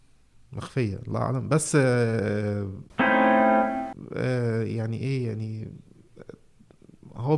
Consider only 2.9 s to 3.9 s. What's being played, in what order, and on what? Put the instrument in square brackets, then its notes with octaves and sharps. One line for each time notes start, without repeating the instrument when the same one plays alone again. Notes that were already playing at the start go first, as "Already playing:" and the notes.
[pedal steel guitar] A3 C4 C#4 D#4 E4